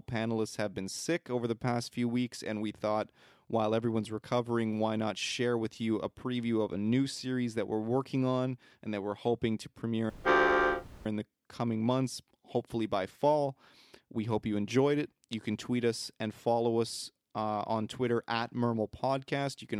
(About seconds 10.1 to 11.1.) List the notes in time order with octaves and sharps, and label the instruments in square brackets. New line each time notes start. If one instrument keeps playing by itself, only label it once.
[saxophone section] D2 F3 G4